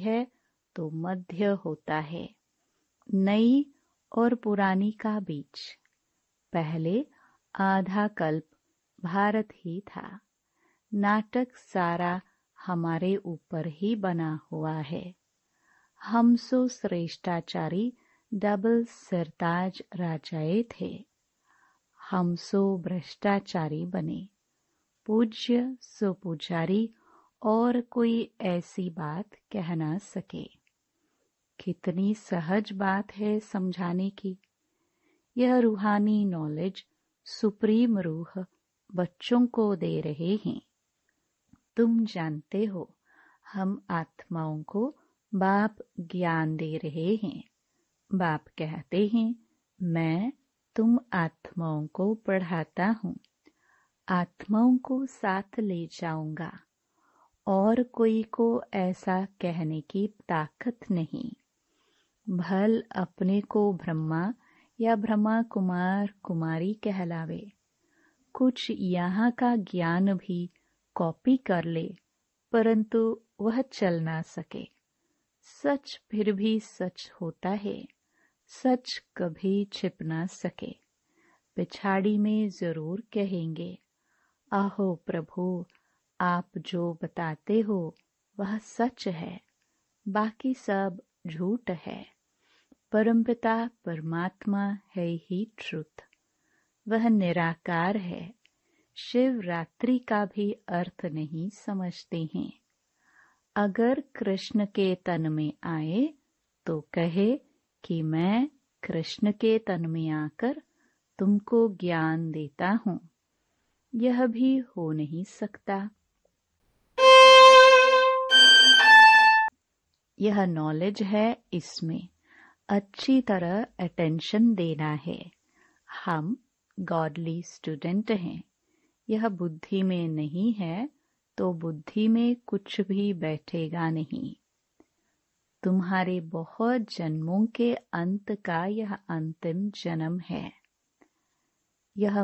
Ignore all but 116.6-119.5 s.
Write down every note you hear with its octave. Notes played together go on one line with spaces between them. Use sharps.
C5
G6
A5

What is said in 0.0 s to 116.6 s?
है तो मध्य होता है, नई और पुरानी का बीच। पहले आधा कल्प भारत ही था। नाटक सारा हमारे ऊपर ही बना हुआ है। हम सो श्रेष्ठाचारी डबल सरताज राजाए थे। हम सो भ्रष्टाचारी बने। पूज्य सो पुजारी और कोई ऐसी बात कह ना सके। कितनी सहज बात है समझाने की। यह रूहानी नॉलेज सुप्रीम रूह, बच्चों को दे रहे हैं। तुम जानते हो, हम आत्माओं को बाप ज्ञान दे रहे हैं। बाप कहते हैं, मैं तुम आत्माओं को पढ़ाता हूँ। आत्माओं को साथ ले जाऊँगा। और कोई को ऐसा कहने की ताकत नहीं। भल अपने को ब्रह्मा या ब्रह्मा कुमार कुमारी कहलावे। कुछ यहाँ का ज्ञान भी कॉपी कर ले, परंतु वह चल ना सके। सच फिर भी सच होता है, सच कभी छिप ना सके। पिछाड़ी में ज़रूर कहेंगे, आहो प्रभु, आप जो बताते हो, वह सच है, बाकी सब झूठ है। परमपिता परमात्मा है ही ट्रुथ वह निराकार है। शिवरात्रि का भी अर्थ नहीं समझते हैं। अगर कृष्ण के तन में आए तो कहे कि मैं कृष्ण के तन में आकर तुमको ज्ञान देता हूँ। यह भी हो नहीं सकता।